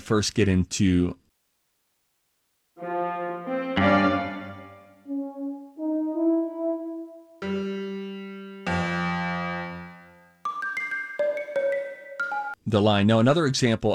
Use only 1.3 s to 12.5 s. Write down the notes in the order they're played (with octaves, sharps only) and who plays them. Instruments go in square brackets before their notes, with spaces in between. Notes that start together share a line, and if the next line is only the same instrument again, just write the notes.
[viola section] F3
C4
[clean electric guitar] G2 [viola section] C#4 D5 F5
[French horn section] C#4
D#4
E4
[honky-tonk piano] G3
F2
[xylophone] D6
G6
C7
G6
D5
C#7
C#5
B6
F6
G#5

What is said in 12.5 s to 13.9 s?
the line. Now, another example